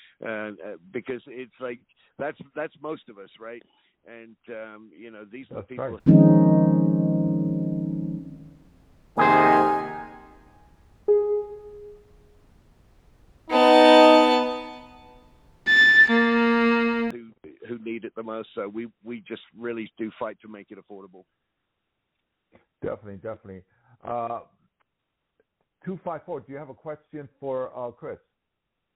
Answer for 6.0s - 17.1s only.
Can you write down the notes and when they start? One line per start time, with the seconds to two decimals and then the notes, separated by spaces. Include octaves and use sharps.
6.06 D#3 F3 G#3 C4 C#4 D#4
9.17 F2 C3 D#3 A#3 G#4 C5 G#5
11.08 G#4
13.51 B3 D#4 A5
15.68 A6
16.11 A#3